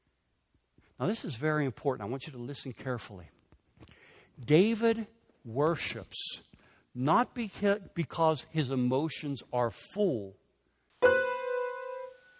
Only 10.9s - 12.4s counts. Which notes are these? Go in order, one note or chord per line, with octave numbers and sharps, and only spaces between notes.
B4 C5 F#6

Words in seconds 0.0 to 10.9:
Now, this is very important. I want you to listen carefully. David worships not because his emotions are full,